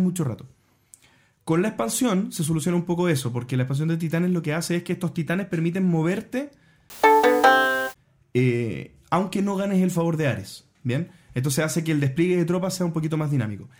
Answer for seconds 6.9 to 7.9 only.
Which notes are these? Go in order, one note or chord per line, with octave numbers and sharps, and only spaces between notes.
D3 A4
D3 B3
C3 C4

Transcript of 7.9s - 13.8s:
eh, aunque no ganes el favor de Ares. ¿Bien? Entonces hace que el despliegue de tropas sea un poquito más dinámico.